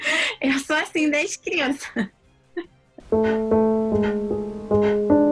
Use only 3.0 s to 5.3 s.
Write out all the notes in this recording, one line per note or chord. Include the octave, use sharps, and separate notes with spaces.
A3
A3
G#3
G#4
G#3
D4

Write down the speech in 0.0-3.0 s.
Eu sou assim desde criança.